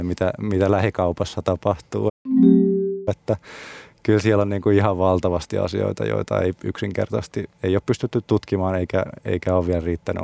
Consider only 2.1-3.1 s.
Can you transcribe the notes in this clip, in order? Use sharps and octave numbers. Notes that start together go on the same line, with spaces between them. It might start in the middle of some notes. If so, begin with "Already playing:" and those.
C4
A3
F#3
G4